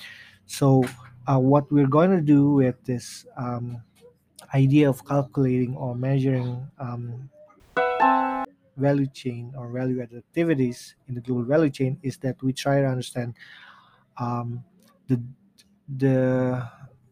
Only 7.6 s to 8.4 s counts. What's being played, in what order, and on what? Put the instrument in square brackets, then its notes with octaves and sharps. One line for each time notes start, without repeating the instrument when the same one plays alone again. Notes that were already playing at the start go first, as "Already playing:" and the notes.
[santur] B4 E5 F#5
C4 G#5 A5